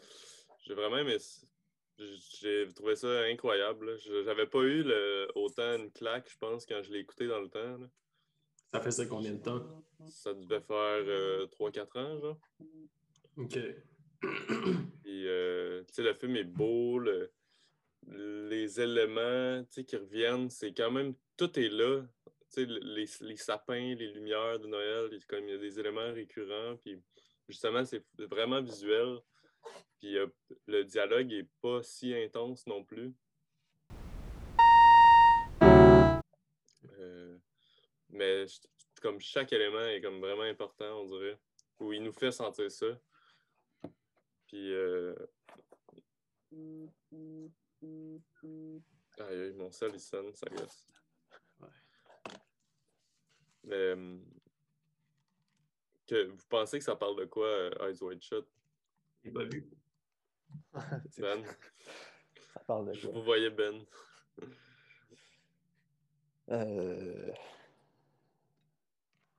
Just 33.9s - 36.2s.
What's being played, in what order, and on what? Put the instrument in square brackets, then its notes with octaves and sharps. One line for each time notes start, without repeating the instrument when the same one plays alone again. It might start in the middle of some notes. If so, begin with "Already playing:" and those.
[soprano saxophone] A#5
[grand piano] D2 C3 F#3 [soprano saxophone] E4